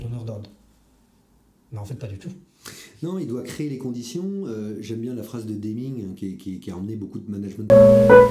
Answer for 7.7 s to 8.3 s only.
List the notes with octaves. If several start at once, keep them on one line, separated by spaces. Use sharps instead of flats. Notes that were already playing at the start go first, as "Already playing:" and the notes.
Already playing: A#2 G#3 B3 C#5
B4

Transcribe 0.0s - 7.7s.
le donneur d'ordre. Mais en fait, pas du tout. Non, il doit créer les conditions. Euh, j'aime bien la phrase de Deming, hein, qui, qui, a emmené beaucoup de management